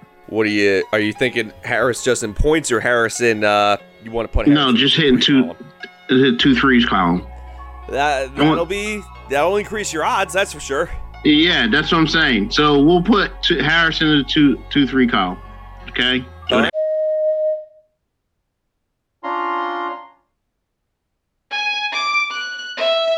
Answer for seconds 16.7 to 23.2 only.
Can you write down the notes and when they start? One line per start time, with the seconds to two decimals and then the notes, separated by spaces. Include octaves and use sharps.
16.74 D#5
19.23 C#4 D4 F4 A#5 C6
21.51 G#5
21.92 D6
22.31 F#6
22.77 E5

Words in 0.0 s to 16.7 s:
What are you are you thinking Harris just in points or Harris in uh you want to put Harris No, just hitting two, hit two threes column. That that'll be that'll increase your odds, that's for sure. Yeah, that's what I'm saying. So we'll put two, Harris in the two two three column. Okay, so right.